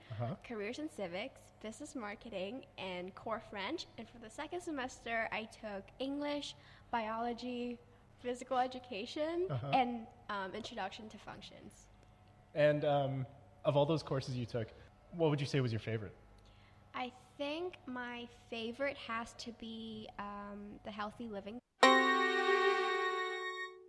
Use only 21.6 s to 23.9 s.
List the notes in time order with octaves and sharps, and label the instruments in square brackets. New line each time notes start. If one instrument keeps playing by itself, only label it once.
[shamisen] C4 [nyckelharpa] F#4 A4 [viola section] G4 [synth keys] C#6 A#6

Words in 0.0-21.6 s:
Uh-huh. Careers in Civics, Business Marketing, and Core French. And for the second semester, I took English, Biology, Physical Education, Uh-huh. and um, Introduction to Functions. And um, of all those courses you took, what would you say was your favorite? I think my favorite has to be um, the Healthy Living